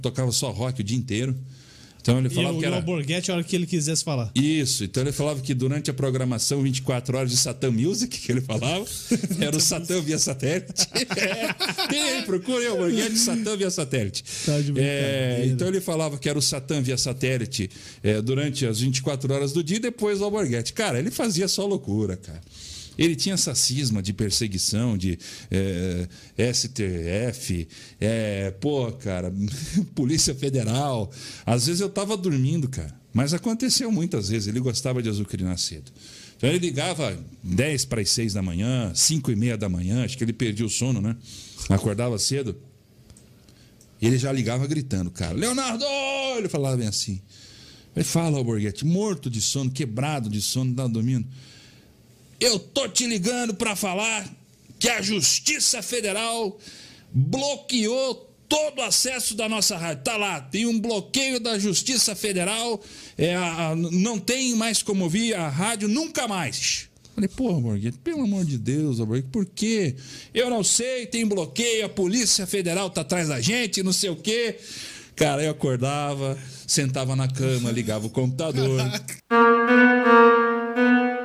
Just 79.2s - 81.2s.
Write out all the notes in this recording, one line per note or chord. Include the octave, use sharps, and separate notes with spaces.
A#3
B3
A#3
B3